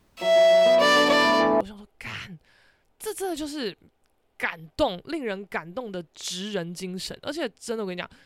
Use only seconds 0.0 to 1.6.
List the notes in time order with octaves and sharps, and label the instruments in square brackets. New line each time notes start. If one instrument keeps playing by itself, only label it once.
[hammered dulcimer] F#3 [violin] E5
[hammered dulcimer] F#3
F#3
B3
[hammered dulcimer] D3 [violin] D5
[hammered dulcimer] D3
[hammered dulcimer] E4 [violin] D5
[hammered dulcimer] A3
E3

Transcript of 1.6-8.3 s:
我想说，干。这真的就是感动，令人感动的职人精神，而且真的我跟你讲，